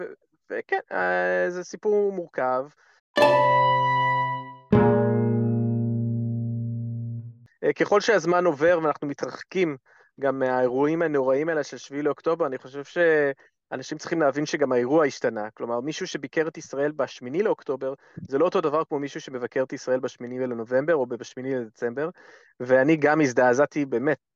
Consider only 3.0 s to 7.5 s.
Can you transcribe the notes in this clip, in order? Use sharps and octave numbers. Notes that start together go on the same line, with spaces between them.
C3 D5 A5 B5
A#2 G#3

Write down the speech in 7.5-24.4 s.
ככל שהזמן עובר ואנחנו מתרחקים גם מהאירועים הנוראים האלה של 7 לאוקטובר, אני חושב שאנשים צריכים להבין שגם האירוע השתנה. כלומר, מישהו שביקר את ישראל ב-8 לאוקטובר, זה לא אותו דבר כמו מישהו שמבקר את ישראל ב-8 לנובמבר או ב-8 לדצמבר, ואני גם הזדעזעתי, באמת,